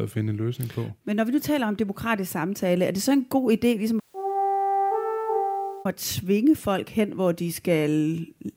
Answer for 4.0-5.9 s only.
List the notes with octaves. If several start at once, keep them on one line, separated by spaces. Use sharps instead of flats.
G4
A4
G4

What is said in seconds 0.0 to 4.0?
af at finde en løsning på. Men når vi nu taler om demokratisk samtale, er det så en god idé ligesom